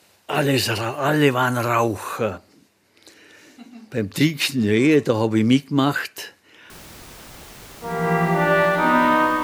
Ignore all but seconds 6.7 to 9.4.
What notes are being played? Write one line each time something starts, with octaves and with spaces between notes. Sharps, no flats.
E3 F3 A#3 G4
D4
B3 D#4 F#4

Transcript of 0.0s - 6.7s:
alles, alle waren Raucher. Beim Trinken, nee, da habe ich mitgemacht,